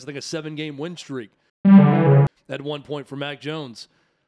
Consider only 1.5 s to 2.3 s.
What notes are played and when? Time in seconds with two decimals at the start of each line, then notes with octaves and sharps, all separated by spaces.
1.65 G3
1.78 D3
1.93 E3
2.06 C#3